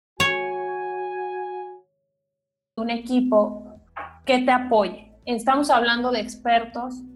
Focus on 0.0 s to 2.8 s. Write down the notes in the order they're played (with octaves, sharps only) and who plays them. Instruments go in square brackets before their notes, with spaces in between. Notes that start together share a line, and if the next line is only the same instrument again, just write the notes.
[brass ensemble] F#4 G#5 [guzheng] C#5